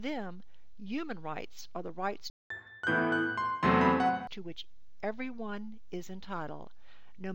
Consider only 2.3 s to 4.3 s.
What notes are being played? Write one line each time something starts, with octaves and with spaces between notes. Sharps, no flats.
A6
F#6
A2 E3 B3 E4 G6
F#6
C6
E2 C3 F#3 A3 C4 C6
B5
F#5